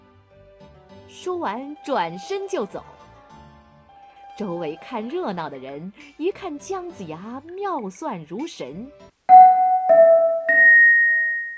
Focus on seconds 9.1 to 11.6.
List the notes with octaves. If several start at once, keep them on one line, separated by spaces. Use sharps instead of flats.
F#5
E5
A#6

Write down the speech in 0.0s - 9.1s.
说完，转身就走。周围看热闹的人一看姜子牙妙算如神，